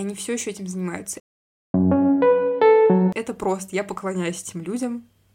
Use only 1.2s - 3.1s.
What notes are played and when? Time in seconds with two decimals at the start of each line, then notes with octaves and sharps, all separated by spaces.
1.74 F#2
1.91 C#4
2.22 B4
2.61 A4
2.90 F#3